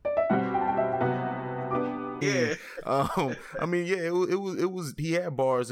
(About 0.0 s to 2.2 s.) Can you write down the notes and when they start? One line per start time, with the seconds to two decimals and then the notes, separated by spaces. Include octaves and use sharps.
0.05 D5
0.17 E5
0.30 B2 G3 C4 F#4 F#5
0.54 G5
0.61 A5
0.68 G5
0.77 E5
0.92 G5
1.01 C3 F#3 B3 F#4 F#5
1.71 B3 D4 G4 D6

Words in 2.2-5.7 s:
yeah. um, I mean, yeah, it, it, was, it was, he had bars.